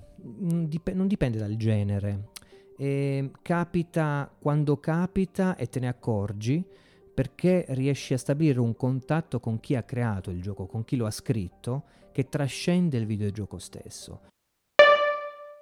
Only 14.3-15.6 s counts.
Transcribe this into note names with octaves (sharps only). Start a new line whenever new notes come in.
D5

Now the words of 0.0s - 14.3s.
non, dip- non, dipende dal genere. Eh, capita quando capita e te ne accorgi perché riesci a stabilire un contatto con chi ha creato il gioco, con chi lo ha scritto, che trascende il videogioco stesso.